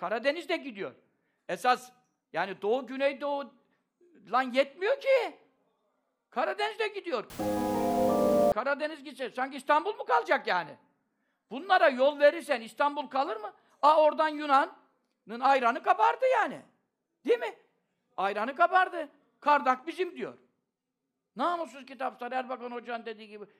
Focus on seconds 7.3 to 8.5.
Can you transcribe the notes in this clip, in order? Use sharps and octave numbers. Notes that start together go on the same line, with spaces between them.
G#2 G#4
B3
F3 A#4
G#2
D3 D5
A#3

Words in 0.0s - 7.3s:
Karadeniz de gidiyor. Esas yani Doğu, Güneydoğu lan yetmiyor ki. Karadeniz de gidiyor.